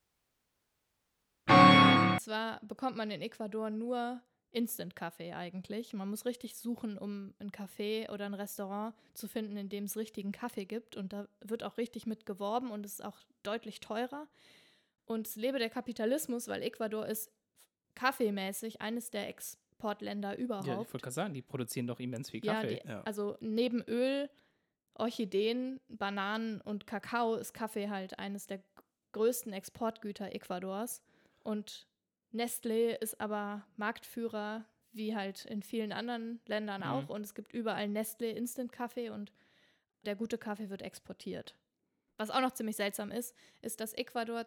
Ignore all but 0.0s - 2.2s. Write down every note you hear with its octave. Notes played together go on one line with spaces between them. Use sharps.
A2 D3 E3 F#3 C4 C#6